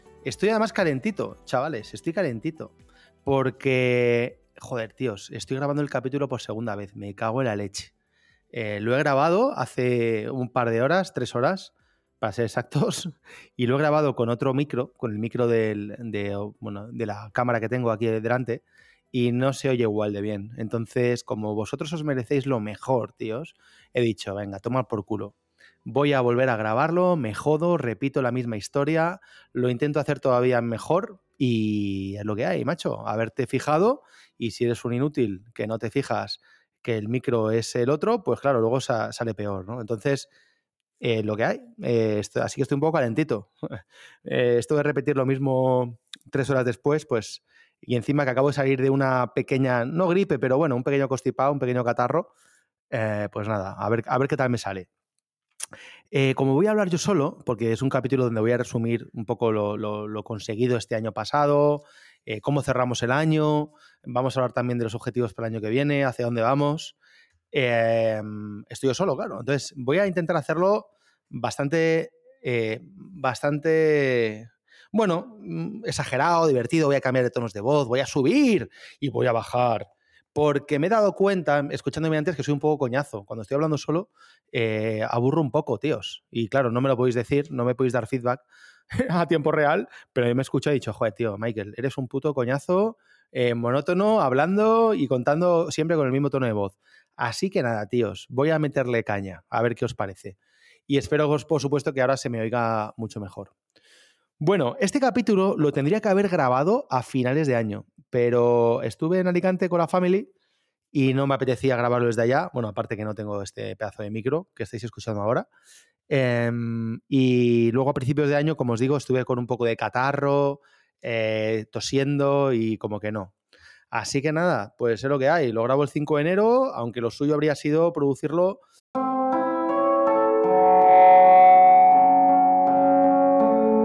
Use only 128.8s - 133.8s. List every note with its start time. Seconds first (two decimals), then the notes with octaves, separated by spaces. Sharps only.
128.95 C4
129.32 E4
129.69 C#5
130.07 A4
130.44 F#3
130.81 F#3
131.17 F#4
131.55 F#4
131.91 C#3
132.29 C#4
132.67 C#3
133.04 C#4
133.40 A3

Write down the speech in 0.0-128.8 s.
Estoy además calentito, chavales, estoy calentito. Porque, joder, tíos, estoy grabando el capítulo por segunda vez, me cago en la leche. Eh, lo he grabado hace un par de horas, tres horas, para ser exactos, y lo he grabado con otro micro, con el micro de, la cámara que tengo aquí delante, y no se oye igual de bien. Entonces, como vosotros os merecéis lo mejor, tíos, he dicho, venga, toma por culo. Voy a volver a grabarlo, me jodo, repito la misma historia, lo intento hacer todavía mejor y es lo que hay, macho. Haberte fijado y si eres un inútil que no te fijas que el micro es el otro, pues claro, luego sale peor, ¿no? Entonces, eh, lo que hay. Eh, así que estoy un poco calentito. eh, esto de repetir lo mismo tres horas después, pues, y encima que acabo de salir de una pequeña, no gripe, pero bueno, un pequeño constipado, un pequeño catarro, eh, pues nada, a ver, a ver qué tal me sale. Eh, como voy a hablar yo solo, porque es un capítulo donde voy a resumir un poco lo, conseguido este año pasado, eh, cómo cerramos el año, vamos a hablar también de los objetivos para el año que viene, hacia dónde vamos. Eh, estoy yo solo, claro. Entonces voy a intentar hacerlo bastante, eh, bastante, bueno, mm, exagerado, divertido. Voy a cambiar de tonos de voz, voy a subir y voy a bajar porque me he dado cuenta, escuchándome antes, que soy un poco coñazo. Cuando estoy hablando solo, eh, aburro un poco, tíos. Y claro, no me lo podéis decir, no me podéis dar feedback a tiempo real, pero yo me escucho y he dicho, joder, tío, Michael, eres un puto coñazo, eh, monótono, hablando y contando siempre con el mismo tono de voz. Así que nada, tíos, voy a meterle caña, a ver qué os parece. Y espero, por supuesto, que ahora se me oiga mucho mejor. Bueno, este capítulo lo tendría que haber grabado a finales de año, pero estuve en Alicante con la family y no me apetecía grabarlo desde allá. Bueno, aparte que no tengo este pedazo de micro que estáis escuchando ahora. Eh, y luego a principios de año, como os digo, estuve con un poco de catarro, eh, tosiendo y como que no. Así que nada, pues es lo que hay. Lo grabo el 5 de enero, aunque lo suyo habría sido producirlo